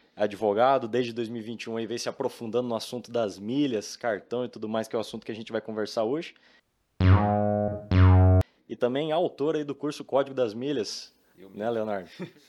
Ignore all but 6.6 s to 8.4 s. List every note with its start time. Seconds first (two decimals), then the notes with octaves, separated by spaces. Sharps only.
7.00 F#2
7.12 G#2
7.91 F#2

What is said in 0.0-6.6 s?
é advogado desde 2021 aí vem se aprofundando no assunto das milhas, cartão e tudo mais, que é o assunto que a gente vai conversar hoje.